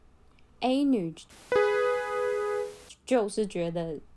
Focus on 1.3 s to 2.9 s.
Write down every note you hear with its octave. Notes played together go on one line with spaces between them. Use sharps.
G#4 B4